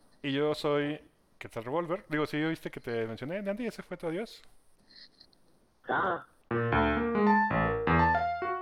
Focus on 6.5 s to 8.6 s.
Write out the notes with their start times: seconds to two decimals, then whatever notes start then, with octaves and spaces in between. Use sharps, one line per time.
6.51 A#2
6.72 D2
6.97 A#3
7.15 G#3
7.27 A5
7.50 A1
7.65 A#4
7.87 E2
7.99 A5
8.15 F5
8.42 F#4